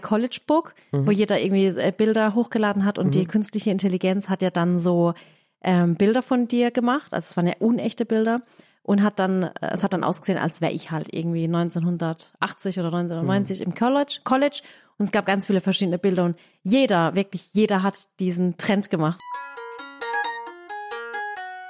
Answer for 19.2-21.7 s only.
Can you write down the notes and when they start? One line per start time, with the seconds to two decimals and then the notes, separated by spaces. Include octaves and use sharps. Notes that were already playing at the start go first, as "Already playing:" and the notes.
Already playing: B5
19.34 C#4
19.57 A#3
19.79 C#4
20.01 A#3 A#5
20.13 G#5
20.24 A#3 A#5
20.47 F4
20.69 G#4
20.91 A#3
21.14 G#4
21.36 F#4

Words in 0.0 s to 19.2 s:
College Book, mhm. wo jeder irgendwie äh, Bilder hochgeladen hat und mhm. die künstliche Intelligenz hat ja dann so ähm, Bilder von dir gemacht, also es waren ja unechte Bilder und hat dann, äh, es hat dann ausgesehen, als wäre ich halt irgendwie 1980 oder 1990 mhm. im College, College und es gab ganz viele verschiedene Bilder und jeder, wirklich jeder hat diesen Trend gemacht